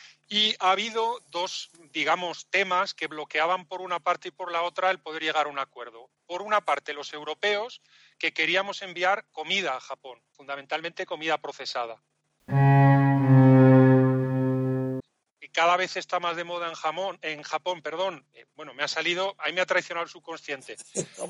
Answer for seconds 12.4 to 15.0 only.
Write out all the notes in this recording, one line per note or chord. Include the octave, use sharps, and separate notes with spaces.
C#3
C3
C3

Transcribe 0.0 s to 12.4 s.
Y ha habido dos, digamos, temas que bloqueaban por una parte y por la otra el poder llegar a un acuerdo. Por una parte, los europeos que queríamos enviar comida a Japón, fundamentalmente comida procesada.